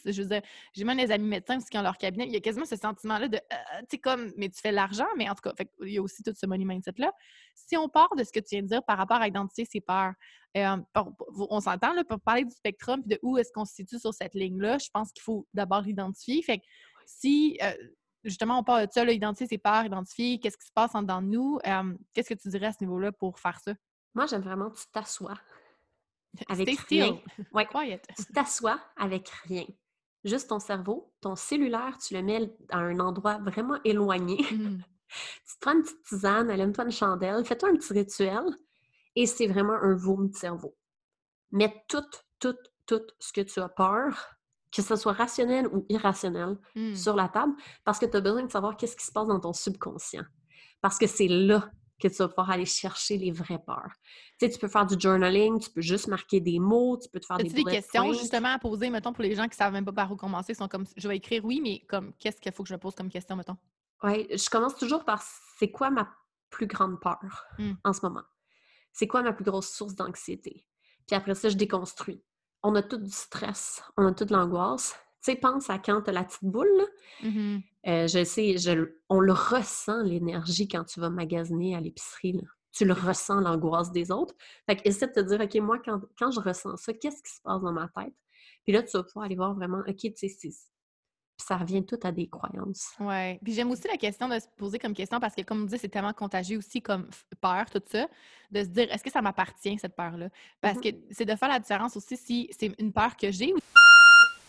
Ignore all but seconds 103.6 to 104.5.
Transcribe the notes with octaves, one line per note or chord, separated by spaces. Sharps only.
F6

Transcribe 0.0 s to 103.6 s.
Je veux dire, j'ai même des amis médecins aussi qui ont leur cabinet. Il y a quasiment ce sentiment-là de, euh, tu sais, comme, mais tu fais de l'argent, mais en tout cas, fait, il y a aussi tout ce money mindset-là. Si on part de ce que tu viens de dire par rapport à identifier ses peurs, euh, on s'entend là pour parler du spectrum puis de où est-ce qu'on se situe sur cette ligne-là. Je pense qu'il faut d'abord l'identifier. Fait que si euh, justement on parle de ça, là, identifier ses peurs, identifier qu'est-ce qui se passe en dedans de nous, euh, qu'est-ce que tu dirais à ce niveau-là pour faire ça? Moi, j'aime vraiment que tu t'assois avec Stay rien. Ouais. Quiet. Tu t'assois avec rien. Juste ton cerveau, ton cellulaire, tu le mets à un endroit vraiment éloigné. Mhm. tu te prends une petite tisane, allume-toi une chandelle, fais-toi un petit rituel et c'est vraiment un vomi de cerveau. Mets tout, tout, tout ce que tu as peur, que ce soit rationnel ou irrationnel, Mhm. sur la table parce que tu as besoin de savoir qu'est-ce qui se passe dans ton subconscient. Parce que c'est là que tu vas pouvoir aller chercher les vraies peurs. Tu sais, tu peux faire du journaling, tu peux juste marquer des mots, tu peux te faire des des questions points. justement à poser, mettons, pour les gens qui savent même pas par où commencer, sont comme je vais écrire oui, mais comme qu'est-ce qu'il faut que je me pose comme question, mettons? Ouais, je commence toujours par c'est quoi ma plus grande peur Hmm. en ce moment? C'est quoi ma plus grosse source d'anxiété? Puis après ça, je déconstruis. On a tout du stress, on a toute l'angoisse. Tu sais, pense à quand tu as la petite boule. Mhm. Euh, je sais, je- on le ressent, l'énergie, quand tu vas magasiner à l'épicerie. Tu le ressens, l'angoisse des autres. Fait que essaie de te dire, OK, moi, quand, quand je ressens ça, qu'est-ce qui se passe dans ma tête? Puis là, tu vas pouvoir aller voir vraiment, OK, tu sais, c'est- puis ça revient tout à des croyances. Ouais. Puis j'aime aussi la question de se poser comme question parce que, comme on dit, c'est tellement contagieux aussi comme peur, tout ça, de se dire est-ce que ça m'appartient, cette peur-là? Parce que c'est de faire la différence aussi si c'est une peur que j'ai ou